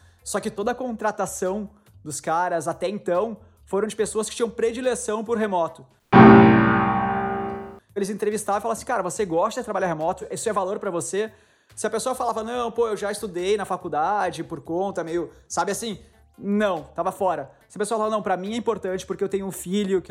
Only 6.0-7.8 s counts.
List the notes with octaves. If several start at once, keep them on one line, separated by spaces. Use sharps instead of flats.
C2 F#2 A2 C3 G3